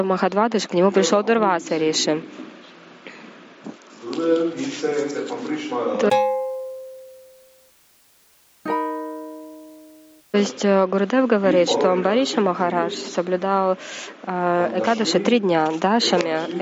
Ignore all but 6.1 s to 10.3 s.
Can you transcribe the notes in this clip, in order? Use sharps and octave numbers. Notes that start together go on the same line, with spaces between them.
C5 G#5
D#4 A#4 B5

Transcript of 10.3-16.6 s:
есть э, Гурудев говорит, что Амбариша Махарадж соблюдал э, Экадаши три дня, Дашами,